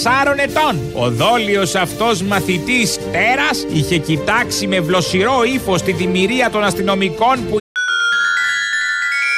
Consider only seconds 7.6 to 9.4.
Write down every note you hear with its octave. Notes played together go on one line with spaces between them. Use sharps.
F#6
F6
F6
G#6
A6
B6
A6
G#6
A6
A6
B6
A6
B6
C#7
D7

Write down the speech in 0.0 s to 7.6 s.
ετών. Ο δόλιος αυτός μαθητής τέρας είχε κοιτάξει με βλοσιρό ύφος τη δημιουργία των αστυνομικών που